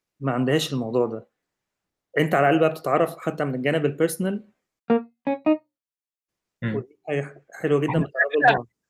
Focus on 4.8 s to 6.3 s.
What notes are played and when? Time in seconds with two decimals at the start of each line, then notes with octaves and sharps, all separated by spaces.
4.90 A#3
5.27 C#4
5.46 D#4